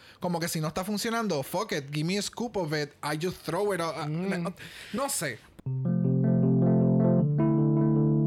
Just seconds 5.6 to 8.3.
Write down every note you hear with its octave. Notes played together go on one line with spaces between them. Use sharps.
C3
F3 A3
C3
F3 A3
C3
F3 A3
C3
F3 A3
D3
A3 E4
D3
A3 E4
D3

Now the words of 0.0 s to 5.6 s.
Como que si no está funcionando, fuck it, give me a scoop of it, I just throw it. out. No sé,